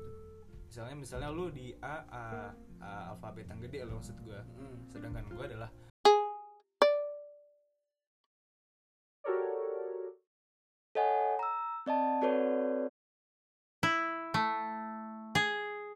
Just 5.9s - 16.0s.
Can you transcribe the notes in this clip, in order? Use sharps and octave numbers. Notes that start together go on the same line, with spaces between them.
G#4
D5
F#4 G4 A4 A#4 C#5 D5
A4 C#5 D#5 F#5 G#5
A#5 E6
C4 D5 D#5 A5
C4 F#4 A4 B4 C#5 D5
E4
A3
G#4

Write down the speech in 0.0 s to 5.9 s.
Misalnya misalnya lu di A, A, A alfabet yang gede lo maksud gua. Mm. Sedangkan gua adalah